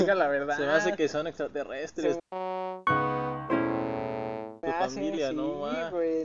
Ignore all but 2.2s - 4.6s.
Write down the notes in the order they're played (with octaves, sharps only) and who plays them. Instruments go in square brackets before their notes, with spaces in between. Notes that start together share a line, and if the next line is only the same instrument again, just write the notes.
[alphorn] F#3
[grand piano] C#2 D#4 F#6 [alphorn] B3 [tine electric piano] C#6
[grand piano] E1 [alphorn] A2 [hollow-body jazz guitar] C#4 E4 C5